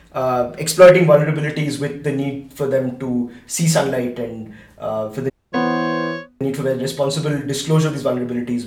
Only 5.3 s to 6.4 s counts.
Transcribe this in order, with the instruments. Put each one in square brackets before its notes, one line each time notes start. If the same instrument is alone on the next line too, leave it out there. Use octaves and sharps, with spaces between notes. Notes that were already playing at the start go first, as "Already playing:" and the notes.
[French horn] E3 [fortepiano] B3 [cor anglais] C5 [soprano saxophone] C#5